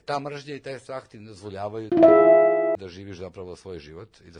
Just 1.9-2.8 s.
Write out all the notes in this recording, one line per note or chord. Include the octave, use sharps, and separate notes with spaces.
F4
E4
E5
G#4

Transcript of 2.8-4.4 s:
da živiš zapravo svoj život i da